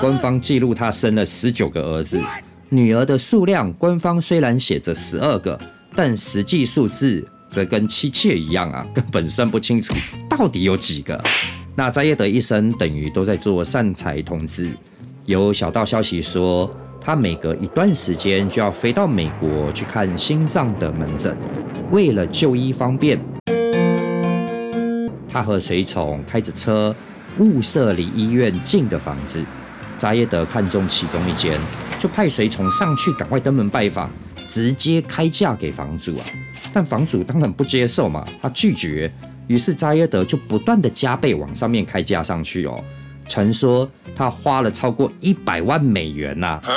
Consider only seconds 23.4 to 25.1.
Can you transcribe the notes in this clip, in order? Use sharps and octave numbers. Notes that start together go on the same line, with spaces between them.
A#3
F3
A#3
F4
A#3
A#3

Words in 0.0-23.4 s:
官方记录他生了十九个儿子，女儿的数量官方虽然写着十二个，但实际数字则跟妻妾一样啊， 根本算不清楚到底有几个。那扎耶德一生等于都在做善财童子。有小道消息说，他每隔一段时间就要飞到美国去看心脏的门诊，为了就医方便。